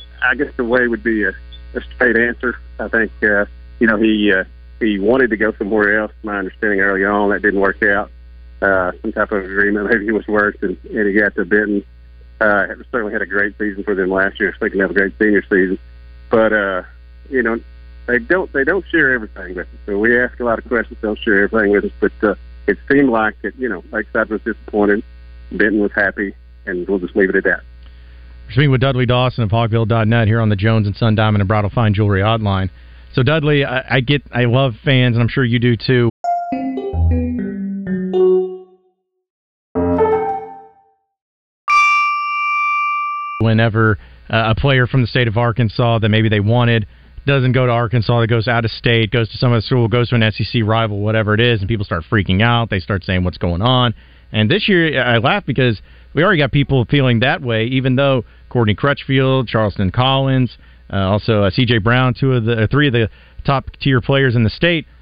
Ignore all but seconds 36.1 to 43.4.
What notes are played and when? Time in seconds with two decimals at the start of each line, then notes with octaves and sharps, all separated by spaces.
36.24 F5
36.52 C4
36.77 G4
36.93 E2
37.11 B3
37.39 G3
37.87 F#3
38.13 F#4
39.75 F2
39.98 A4
40.12 G5
41.68 D6 D7